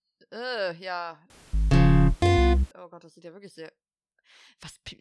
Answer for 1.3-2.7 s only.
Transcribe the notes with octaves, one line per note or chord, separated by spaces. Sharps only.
G#1
D#1 C#3 F3
F#2 B3 F4
C2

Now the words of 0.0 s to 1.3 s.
Äh, ja.